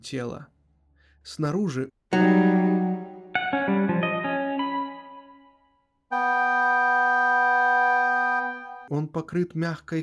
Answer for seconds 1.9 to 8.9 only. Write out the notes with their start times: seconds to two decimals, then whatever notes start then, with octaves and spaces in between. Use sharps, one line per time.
2.13 F#3 G3 D#4
3.35 F#5
3.53 C#4
3.68 G3
3.89 F3
4.03 D#5
4.24 C#4
4.59 B5
6.12 B3 G5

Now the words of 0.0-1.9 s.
тела. Снаружи